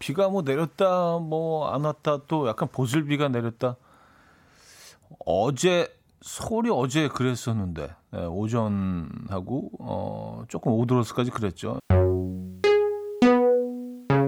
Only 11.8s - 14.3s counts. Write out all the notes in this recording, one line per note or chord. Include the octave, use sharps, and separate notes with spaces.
F#2
G#4
B3
C#3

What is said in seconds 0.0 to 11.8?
비가 뭐 내렸다, 뭐 안 왔다, 또 약간 보슬비가 내렸다. 어제, 서울이 어제 그랬었는데, 네, 오전하고, 어, 조금 오드로스까지 그랬죠.